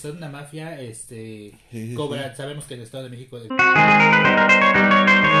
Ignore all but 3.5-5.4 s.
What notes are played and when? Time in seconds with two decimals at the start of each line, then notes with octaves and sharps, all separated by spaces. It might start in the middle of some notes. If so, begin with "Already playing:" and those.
Already playing: C4
3.59 F#4
3.75 D#3 G#3 C4 G#4
3.88 G#4
4.00 A#4
4.13 B4
4.25 G3 B3 D#4 C5
4.37 A#4
4.49 C5
4.62 C#5
4.74 G3 B3 D#4
4.91 C#5
5.07 C5
5.23 D#3 G#3 C#5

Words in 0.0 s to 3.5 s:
son una mafia, este, Sí, sí, cobran, sabemos que en el Estado de México el